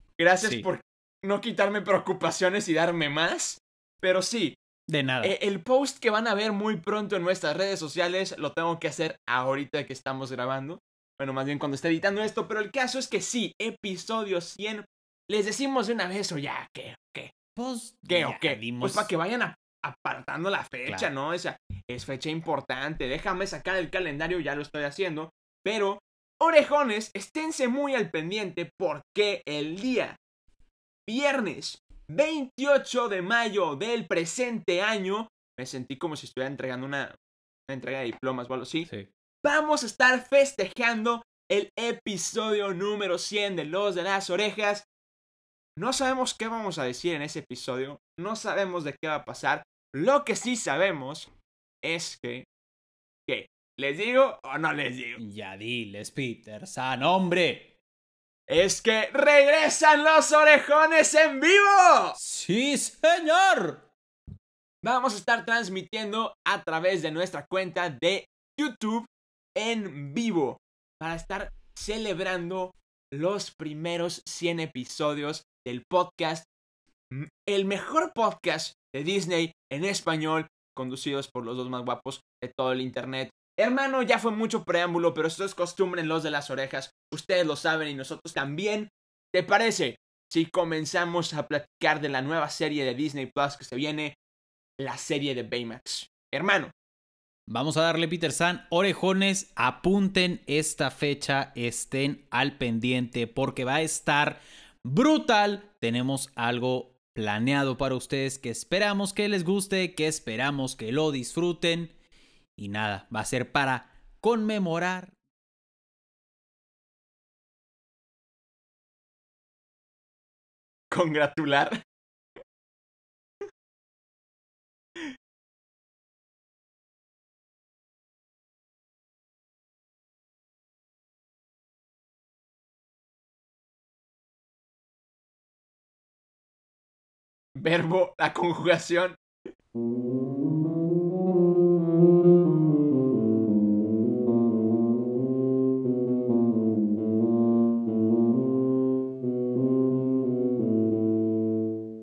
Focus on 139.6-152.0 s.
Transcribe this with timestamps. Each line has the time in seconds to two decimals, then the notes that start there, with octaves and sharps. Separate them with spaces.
139.75 A#2
139.91 B2
140.08 C3
140.24 C#3
140.42 D#3
140.64 E3
140.87 F3
141.10 F#3
141.26 F#3
141.32 F3
141.54 F3
141.77 E3
141.99 F3
142.23 F3
142.44 D#3
142.68 D3
142.91 C3
143.12 A2
143.47 G#2
143.81 A2
144.03 B2
144.26 A#2
144.49 A2
144.70 A#2
144.94 B2
145.16 C3
145.84 B2
146.06 B2
146.29 A#2
146.51 A2
146.74 G#2
146.97 A2
147.20 A#2
147.87 A2
148.10 A#2
148.32 C3
149.22 B2
149.56 C3
149.90 C3
150.24 B2
150.59 A2
150.91 A2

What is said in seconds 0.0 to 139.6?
Gracias Sí. por no quitarme preocupaciones y darme más. Pero sí, De nada. eh, el post que van a ver muy pronto en nuestras redes sociales lo tengo que hacer ahorita que estamos grabando. Bueno, más bien cuando esté editando esto. Pero el caso es que sí, episodio 100. Les decimos de una vez o ya, ¿qué? ¿Qué? pues, ¿Qué o qué? dimos- Pues para que vayan a- apartando la fecha, Claro. ¿no? Esa es fecha importante. Déjame sacar el calendario, ya lo estoy haciendo. Pero, orejones, esténse muy al pendiente porque el día viernes 28 de mayo del presente año, me sentí como si estuviera entregando una, una entrega de diplomas o algo así. Sí. Vamos a estar festejando el episodio número 100 de Los de las Orejas. No sabemos qué vamos a decir en ese episodio, no sabemos de qué va a pasar. Lo que sí sabemos es que... ¿Les digo o no les digo? Ya diles, Peter San, hombre. Es que regresan los orejones en vivo. Sí, señor. Vamos a estar transmitiendo a través de nuestra cuenta de YouTube en vivo para estar celebrando los primeros 100 episodios del podcast, el mejor podcast de Disney en español, conducidos por los dos más guapos de todo el internet. Hermano, ya fue mucho preámbulo, pero esto es costumbre en los de las orejas. Ustedes lo saben y nosotros también. ¿Te parece si comenzamos a platicar de la nueva serie de Disney Plus que se viene la serie de Baymax. Hermano, Vamos a darle, Peter San. Orejones, apunten esta fecha, estén al pendiente porque va a estar brutal. Tenemos algo planeado para ustedes que esperamos que les guste, que esperamos que lo disfruten. Y nada, va a ser para conmemorar. congratular. Verbo, la conjugación.